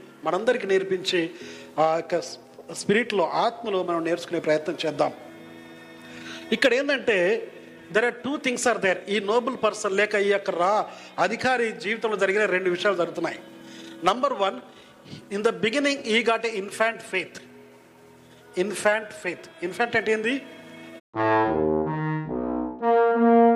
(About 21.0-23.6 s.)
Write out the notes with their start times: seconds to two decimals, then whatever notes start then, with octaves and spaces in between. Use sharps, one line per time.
21.15 A2
21.46 D#2
21.85 D#3
22.26 B1
22.81 A#3
23.15 A#3